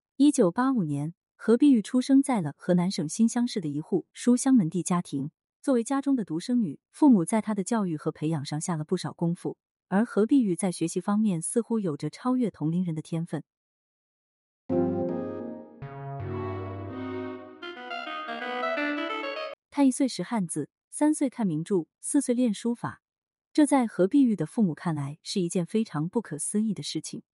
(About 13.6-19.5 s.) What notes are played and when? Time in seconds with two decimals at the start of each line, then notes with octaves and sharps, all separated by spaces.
14.69 G2 F3 C4 F4
15.09 A#3 D#4 G#4
15.82 C#3
16.20 G2 A#3 E4 F#4
16.87 C4 D#4 F#4
17.62 F4
17.76 B3
17.91 F5
18.06 D#4
18.28 A#3
18.41 B3
18.62 E5
18.77 D4
18.97 E4
19.09 A4
19.23 C#5
19.36 D#5